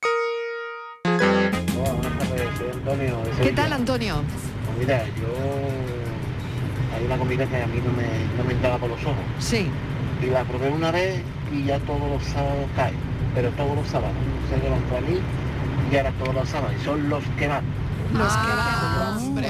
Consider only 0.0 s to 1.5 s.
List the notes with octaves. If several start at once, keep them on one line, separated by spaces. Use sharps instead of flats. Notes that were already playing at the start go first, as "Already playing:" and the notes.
A#4 D#6 C#7
F3 G#4
F2 G3 B4 G#6